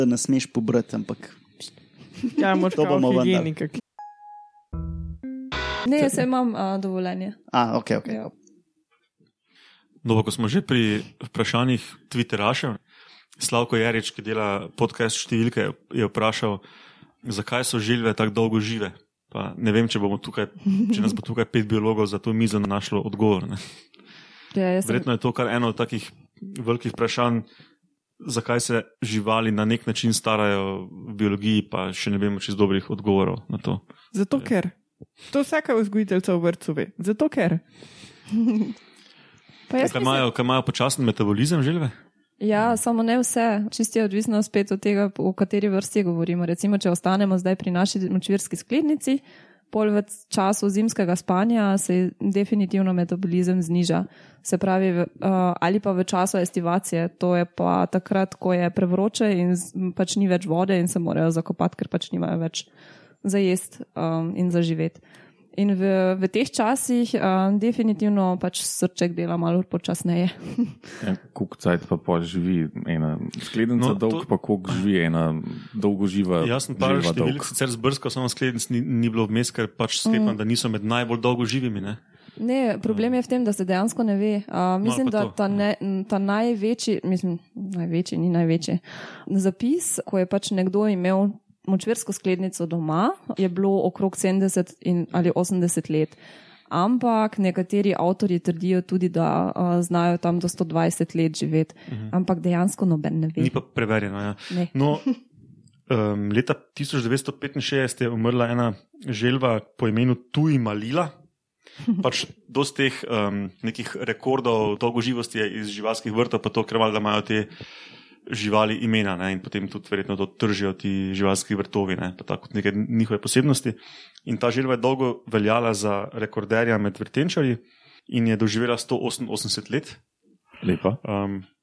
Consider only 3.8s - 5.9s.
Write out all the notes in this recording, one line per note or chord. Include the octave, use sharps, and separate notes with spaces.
G#5
A#1 D#2 E3
C4
C2 G#3 F#4 B4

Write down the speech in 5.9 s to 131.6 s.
Ne, jaz imam a, dovoljenje. A, ok, ok. Ja. No, pa ko smo že pri vprašanjih Twitterašev, Slavko Jarič, ki dela podcast številke, je vprašal, zakaj so želve tako dolgo žive. Pa ne vem, če, bomo tukaj, če nas bo tukaj pet biologov za to mizo našlo odgovor. Ne. Ja, jaz sem, Verjetno je to kar eno od takih velikih vprašanj, zakaj se živali na nek način starajo v biologiji, pa še ne vemo čez dobrih odgovorov na to. Zato ker. To vsaka vzgojiteljica v vrtu ve. Zato ker. Kaj imajo, kaj imajo počasen metabolizem želve? ja, samo ne vse. Čisto je odvisno spet od tega, o kateri vrsti govorimo. Recimo, če ostanemo zdaj pri naši močvirski sklednici, pol v času zimskega spanja se definitivno metabolizem zniža. Se pravi, v- uh, ali pa v času estivacije, to je pa takrat, ko je prevroče in pač ni več vode in se morajo zakopati, ker pač nimajo več za jesti um, in za živeti. In v, v teh časih um, definitivno pač srček dela malo počasneje. Ja, Kuk cajt pa pol živi ena skledenica No, dolg, to- pa koliko živi ena dolgoživa. Jaz sem par želva številk dolg. sicer zbrskal, samo sklednic ni, ni bilo vmes, ker pač sklepam, mm. da niso med najbolj dolgo živimi. Ne? Ne, problem je v tem, da se dejansko ne ve. Uh, mislim, No, pa da ta, ne, ta največji, mislim, največji, ni največji zapis, ko je pač nekdo imel močvirsko sklednico doma, je bilo okrog 70 in, ali 80 let. Ampak nekateri avtori trdijo tudi, da uh, znajo tam do 120 let živeti. Uh -huh. Ampak dejansko noben ne ve. Ni pa preverjeno. Ja. Ne. No, um, leta 1965 je umrla ena želva po imenu Tuj Malila. Pač dosti teh um, nekih rekordov dolgoživosti je iz živalskih vrtov, pa to krvali, da imajo te živali imena ne, in potem tudi verjetno to tržijo ti živalski vrtovi, ne, pa tako kot neke njihove posebnosti. In ta želva je dolgo veljala za rekorderja med vrtenčarji in je doživela 188 let. Lepa. Um,